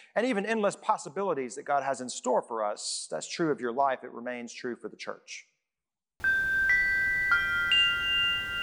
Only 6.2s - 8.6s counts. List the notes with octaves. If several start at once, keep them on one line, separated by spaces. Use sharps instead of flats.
G6
B6
F6
F7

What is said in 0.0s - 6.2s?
and even endless possibilities that God has in store for us. That's true of your life, it remains true for the church.